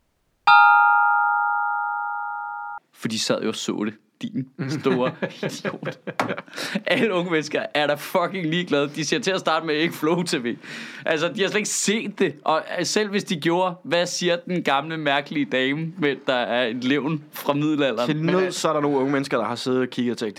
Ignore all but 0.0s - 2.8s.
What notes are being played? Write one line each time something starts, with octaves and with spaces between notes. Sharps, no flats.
G#5 A#5 D#6 F6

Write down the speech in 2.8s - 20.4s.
for de sad jo og så det. Din store idiot. Alle unge mennesker er da fucking ligeglade. De siger til at starte med ikke Flow TV. Altså, de har slet ikke set det. Og øh, selv hvis de gjorde, hvad siger den gamle, mærkelige dame, med der er et levn fra middelalderen? Til nød, så er der nogle unge mennesker, der har siddet og kigget og tænkt,